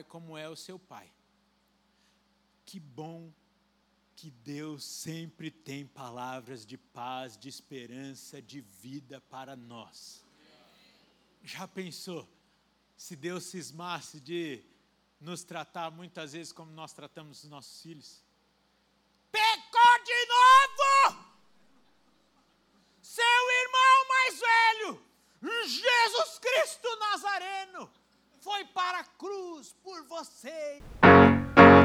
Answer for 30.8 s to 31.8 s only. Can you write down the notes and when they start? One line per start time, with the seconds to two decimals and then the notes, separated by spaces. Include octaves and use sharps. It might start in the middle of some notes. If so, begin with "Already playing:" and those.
31.03 F#1 F#2 C#3 A#3 C#4
31.57 F#1 F#2 C#3 A#3 C#4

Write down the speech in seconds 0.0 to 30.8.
como é o seu pai. Que bom que Deus sempre tem palavras de paz, de esperança, de vida para nós. Já pensou se Deus cismasse de nos tratar muitas vezes como nós tratamos os nossos filhos? Pecou de novo! Seu irmão mais velho, Jesus Cristo Nazareno, foi para a cruz por você